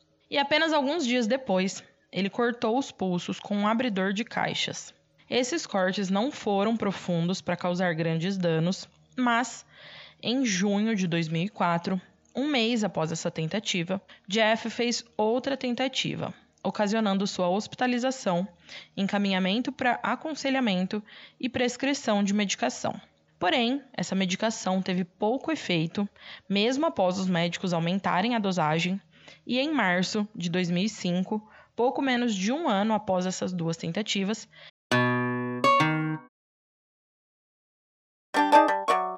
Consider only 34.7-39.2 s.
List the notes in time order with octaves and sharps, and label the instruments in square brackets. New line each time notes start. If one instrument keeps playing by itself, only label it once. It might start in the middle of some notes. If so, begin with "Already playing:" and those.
[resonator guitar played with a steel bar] B2
C#5
D#3
[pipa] G3 D4 G4
D#4 G#4 D5 A5
G3
F#3 D5 E5 C#6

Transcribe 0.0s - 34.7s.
E apenas alguns dias depois, ele cortou os pulsos com um abridor de caixas. Esses cortes não foram profundos para causar grandes danos mas, em junho de 2004, um mês após essa tentativa, Jeff fez outra tentativa, ocasionando sua hospitalização, encaminhamento para aconselhamento e prescrição de medicação. Porém, essa medicação teve pouco efeito, mesmo após os médicos aumentarem a dosagem, e em março de 2005, pouco menos de um ano após essas duas tentativas,